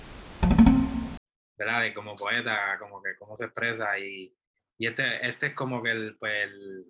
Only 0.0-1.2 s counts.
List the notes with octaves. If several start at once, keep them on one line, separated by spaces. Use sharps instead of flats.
F3
B3
A#3
C4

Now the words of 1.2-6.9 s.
¿verdad? De como poeta, como que cómo se expresa y, y este, este es como que el, pues, el-